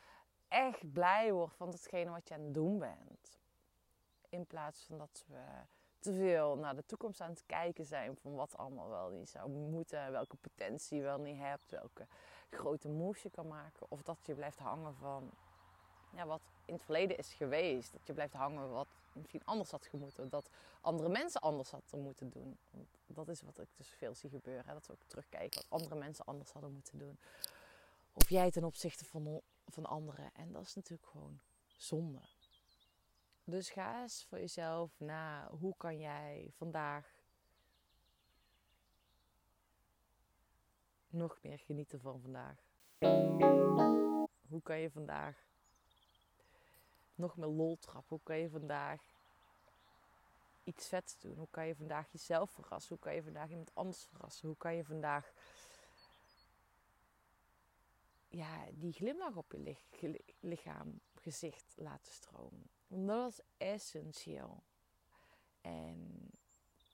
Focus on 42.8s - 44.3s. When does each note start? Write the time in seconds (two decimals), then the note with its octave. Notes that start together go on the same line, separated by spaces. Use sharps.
43.02 D#3 F#3 C#4 E4
43.40 D#3 F#3 C#4 G#4 C#5
43.77 A#3 D#4 G#4 D#5